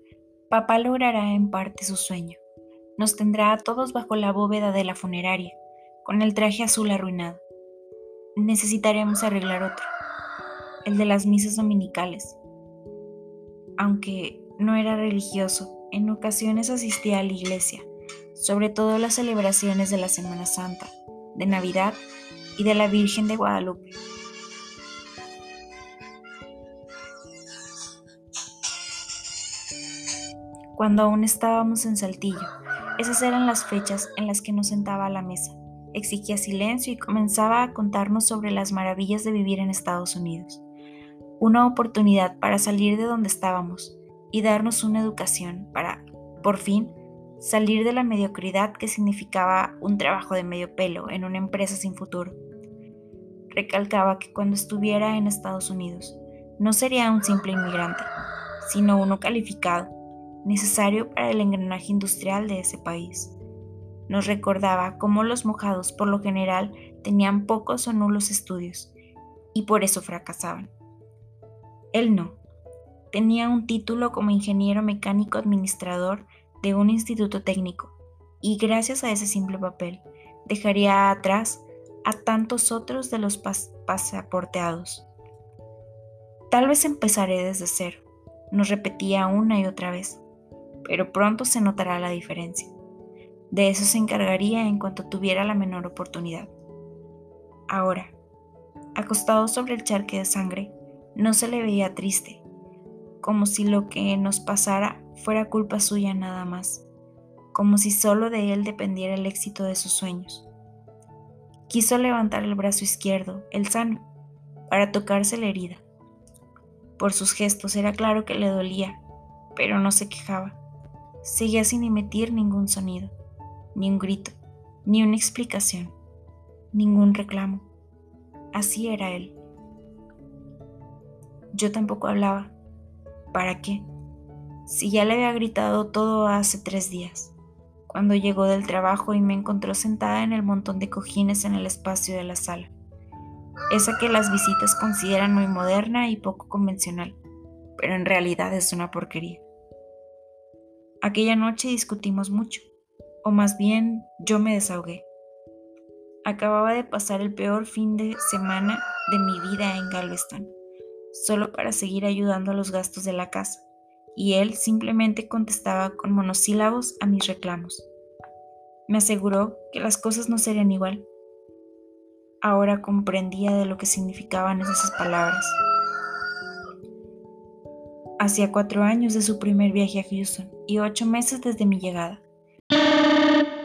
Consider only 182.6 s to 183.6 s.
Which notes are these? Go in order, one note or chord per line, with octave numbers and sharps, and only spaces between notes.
D4 D#4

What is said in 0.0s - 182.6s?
papá logrará en parte su sueño. Nos tendrá a todos bajo la bóveda de la funeraria, con el traje azul arruinado. Necesitaremos arreglar otro, el de las misas dominicales. Aunque no era religioso, en ocasiones asistía a la iglesia, sobre todo las celebraciones de la Semana Santa, de Navidad y de la Virgen de Guadalupe. Cuando aún estábamos en Saltillo. Esas eran las fechas en las que nos sentaba a la mesa, exigía silencio y comenzaba a contarnos sobre las maravillas de vivir en Estados Unidos. Una oportunidad para salir de donde estábamos y darnos una educación para, por fin, salir de la mediocridad que significaba un trabajo de medio pelo en una empresa sin futuro. Recalcaba que cuando estuviera en Estados Unidos no sería un simple inmigrante, sino uno calificado necesario para el engranaje industrial de ese país. Nos recordaba cómo los mojados por lo general tenían pocos o nulos estudios y por eso fracasaban. Él no. Tenía un título como ingeniero mecánico administrador de un instituto técnico y gracias a ese simple papel dejaría atrás a tantos otros de los pasaporteados. Tal vez empezaré desde cero, nos repetía una y otra vez pero pronto se notará la diferencia. De eso se encargaría en cuanto tuviera la menor oportunidad. Ahora, acostado sobre el charque de sangre, no se le veía triste, como si lo que nos pasara fuera culpa suya nada más, como si solo de él dependiera el éxito de sus sueños. Quiso levantar el brazo izquierdo, el sano, para tocarse la herida. Por sus gestos era claro que le dolía, pero no se quejaba. Seguía sin emitir ningún sonido, ni un grito, ni una explicación, ningún reclamo. Así era él. Yo tampoco hablaba. ¿Para qué? Si ya le había gritado todo hace tres días, cuando llegó del trabajo y me encontró sentada en el montón de cojines en el espacio de la sala. Esa que las visitas consideran muy moderna y poco convencional, pero en realidad es una porquería. Aquella noche discutimos mucho, o más bien yo me desahogué. Acababa de pasar el peor fin de semana de mi vida en Galveston, solo para seguir ayudando a los gastos de la casa, y él simplemente contestaba con monosílabos a mis reclamos. Me aseguró que las cosas no serían igual. Ahora comprendía de lo que significaban esas palabras. Hacía cuatro años de su primer viaje a Houston y ocho meses desde mi llegada.